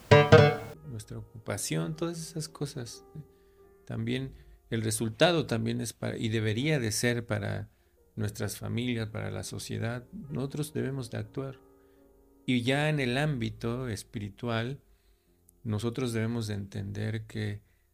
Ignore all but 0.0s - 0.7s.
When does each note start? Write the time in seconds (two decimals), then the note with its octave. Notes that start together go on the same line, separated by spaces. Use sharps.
0.11 D3
0.32 D#3
0.38 D3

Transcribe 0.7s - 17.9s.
nuestra ocupación, todas esas cosas. También el resultado también es para, y debería de ser para nuestras familias, para la sociedad. Nosotros debemos de actuar. Y ya en el ámbito espiritual, nosotros debemos de entender que